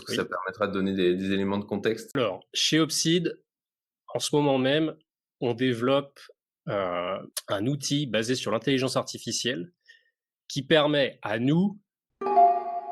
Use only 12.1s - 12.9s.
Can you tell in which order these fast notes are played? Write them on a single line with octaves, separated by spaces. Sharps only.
G4 G#5 F#4 F5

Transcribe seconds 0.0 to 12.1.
que ça permettra de donner des, des, éléments de contexte. Alors, chez Opsid, en ce moment même, on développe un outil basé sur l'intelligence artificielle qui permet à nous